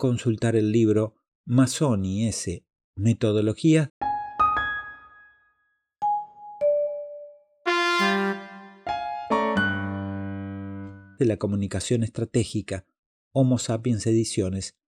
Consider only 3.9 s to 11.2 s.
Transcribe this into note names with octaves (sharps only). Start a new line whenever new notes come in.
G#5
D#6
G#6
G#5
D5
F4
G3
F5 G#5
A3 C#4 D5 A#5 C#6
G2 F#6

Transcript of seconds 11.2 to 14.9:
de la Comunicación Estratégica, Homo Sapiens Ediciones,